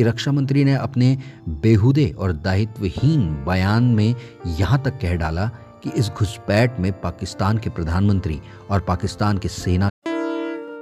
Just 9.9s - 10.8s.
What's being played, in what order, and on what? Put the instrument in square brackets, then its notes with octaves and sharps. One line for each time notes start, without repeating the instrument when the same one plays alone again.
[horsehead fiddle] D4 A#4 [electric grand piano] E4